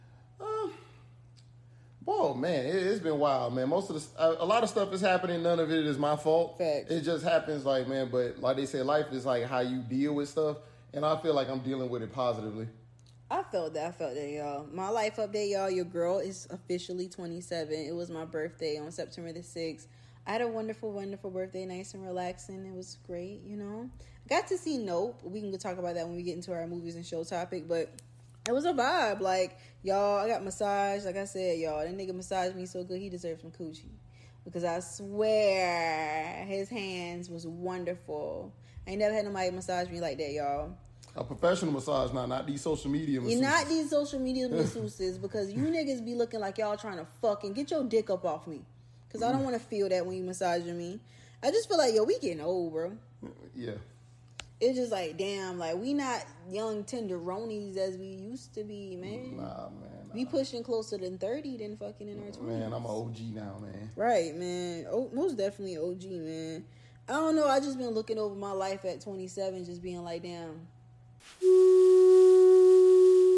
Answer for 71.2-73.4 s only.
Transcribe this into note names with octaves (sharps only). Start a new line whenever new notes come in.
F#4